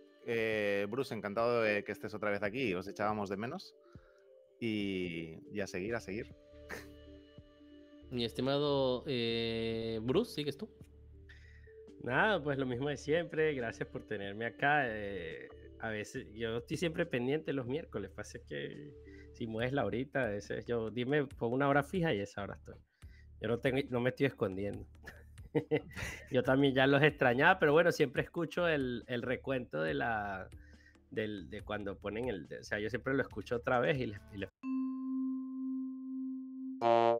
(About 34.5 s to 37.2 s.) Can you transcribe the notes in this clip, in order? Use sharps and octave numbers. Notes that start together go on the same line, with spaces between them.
C4
A#2 A#4 D5 F5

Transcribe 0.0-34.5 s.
Eh, Bruce, encantado de que estés otra vez aquí. Os echábamos de menos. Y, a seguir, a seguir. Mi estimado eh, Bruce, ¿sigues tú? Nada, pues lo mismo de siempre. Gracias por tenerme acá. Eh, a veces yo estoy siempre pendiente los miércoles. Pasa que si mueves la horita, ese, yo dime por una hora fija y esa hora estoy. Yo no, tengo, no me estoy escondiendo. yo también ya los extrañaba, pero bueno, siempre escucho el, el recuento de la, de cuando ponen el, o sea, yo siempre lo escucho otra vez y les, les